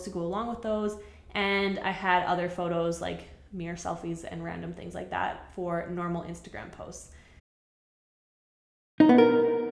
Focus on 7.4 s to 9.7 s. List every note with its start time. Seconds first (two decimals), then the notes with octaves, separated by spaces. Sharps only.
9.00 D#4
9.09 B3
9.18 A#4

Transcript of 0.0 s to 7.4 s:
to go along with those. And I had other photos like mirror selfies and random things like that for normal Instagram posts.